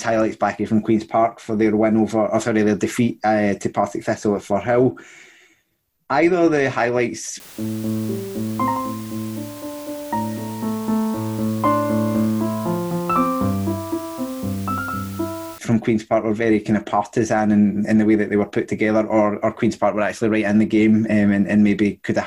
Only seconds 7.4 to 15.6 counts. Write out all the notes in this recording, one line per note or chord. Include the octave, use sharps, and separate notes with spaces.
A2
A2
G3
A2
C4 C6
A#5
C6
A2
A2
D4
D4
D4
A2 A#5
A3
A3
A3
A2
A2
D4 C6
A2
A2
E4
F3
F3
E6
C4 D6
G2
E4
E4
C4
G2
C4 E6
F6
G2 E6
E4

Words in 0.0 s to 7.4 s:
highlights back from Queens Park for their win over, or sorry, their defeat uh, to Partick Thistle at Firhill either the highlights